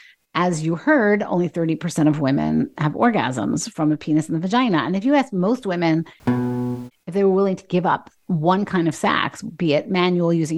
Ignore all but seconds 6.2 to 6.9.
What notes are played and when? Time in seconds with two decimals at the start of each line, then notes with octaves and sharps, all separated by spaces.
6.27 B2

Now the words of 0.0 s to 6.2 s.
as you heard, only 30% of women have orgasms from a penis in the vagina. And if you ask most women